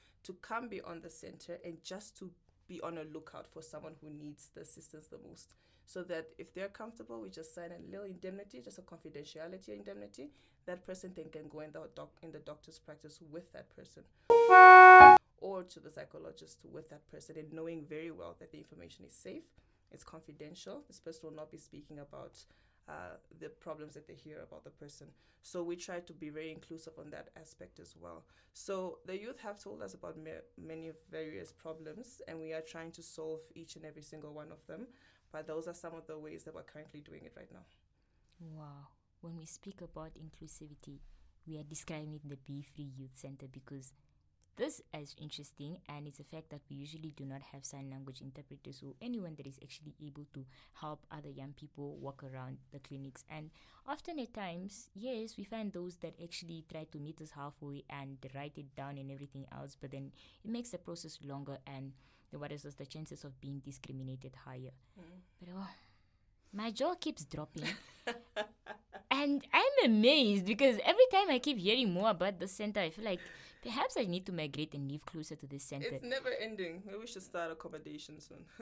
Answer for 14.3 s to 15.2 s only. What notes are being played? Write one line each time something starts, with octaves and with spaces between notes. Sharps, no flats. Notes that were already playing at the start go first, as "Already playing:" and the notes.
Already playing: A#4
F#4
G#5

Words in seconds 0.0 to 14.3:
to come be on the center and just to be on a lookout for someone who needs the assistance the most. So that if they're comfortable, we just sign a little indemnity, just a confidentiality indemnity. That person then can go in the doc in the doctor's practice with that person,